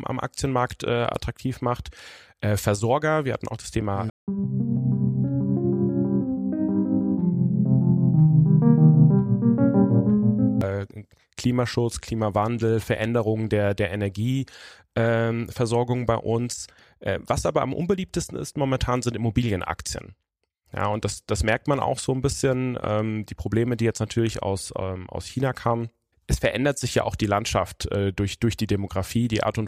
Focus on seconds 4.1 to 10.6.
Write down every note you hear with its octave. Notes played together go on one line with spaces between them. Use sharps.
G3
C3
A#3
C3
G3
C3
C#4
G3
F4
G3
C#4
G3
C4
G3
D#4
G3
C4
G3
F3
C3
G#3
C3
F3
C3
D#3
C3
G3
A#3
D#3
C3
G3
A#2
A#3
C#4
G3
A#2
G#3
A#2
C4